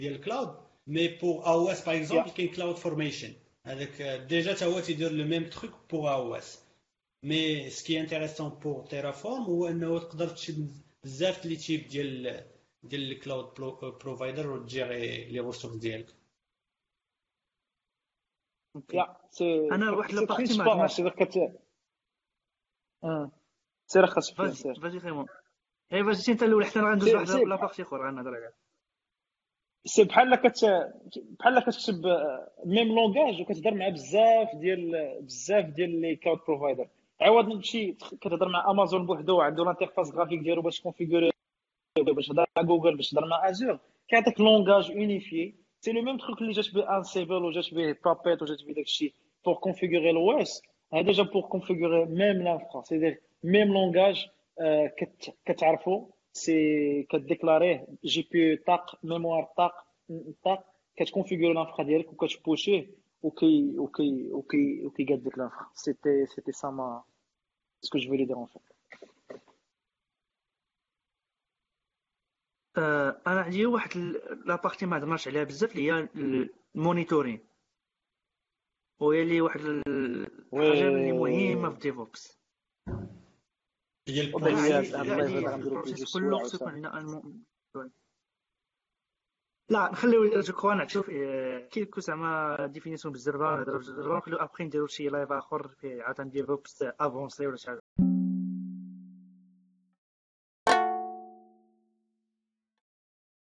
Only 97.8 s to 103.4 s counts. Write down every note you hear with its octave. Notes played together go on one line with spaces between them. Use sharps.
F#3 C4
A3 F4 F#4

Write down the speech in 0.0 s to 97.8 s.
ديال ال cloud mais pour AWS par exemple كاين CloudFormation هذاك déjà تا هو تيدير le même truc pour AWS mais ce qui est intéressant pour Terraform هو إنه تقدر تشد بزاف لي تيب ديال ديال الكلاود بروفايدر وتجيري لي ريسورس ديالك. أنا واحد سي لابارتي ما ترونسبارون عرفناش سي داك كت. سير خاص سير خاي محمد اي فازي أنت الأول حتى أنا غندوز واحد سي لابارتي أخرى غنهضر عليها سي بحال كت بحال كتكتب ميم لونغاج وكتهضر مع بزاف ديال بزاف ديال لي كلاود بروفايدر عوض تمشي كتهضر مع امازون بوحدو عنده l'interface graphique ديالو باش configurer باش تهضر مع جوجل باش تهضر مع Azure كيعطيك langage unifié c'est le même truc اللي جات به Ansible وجات به Puppet وجات به داكشي pour configurer l'OS هذا جا pour configurer même l'infra c'est-à-dire même langage كتعرفو c'est كديكلاريه GB طاق mémoire طاق طاق كت configurer l'infra ديالك وكتبوشيه وكي وكي وكي وكيقاد ديك l'infra c'était c'était ça mais ce que je voulais dire en fait آه، أنا عندي واحد la partie ما هضرناش عليها بزاف اللي هي ال monitoring وهي اللي واحد الحاجة اللي مهمة في DevOps. هي ال process كله خصو يكون. عندنا لا نخليو je crois نشوف آه، كي يكون زعما définition بالزربة نهضروا بالزربة نخليو ابخي نديرو شي live آخر في عاوتاني DevOps avancé ولا شي حاجة